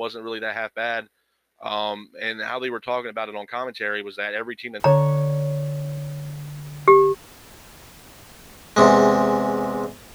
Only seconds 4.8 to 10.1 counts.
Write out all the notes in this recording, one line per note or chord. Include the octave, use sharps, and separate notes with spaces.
D3 C#5 A#5 C#7
G4
E2 C3 G#3